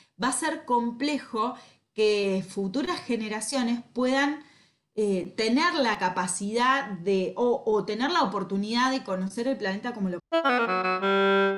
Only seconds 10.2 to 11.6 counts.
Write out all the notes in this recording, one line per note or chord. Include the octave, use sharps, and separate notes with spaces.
E4
C#4
B3
A#3
F#3
F#3
G3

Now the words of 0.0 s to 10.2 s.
va a ser complejo que futuras generaciones puedan eh, tener la capacidad de, o, tener la oportunidad de conocer el planeta como lo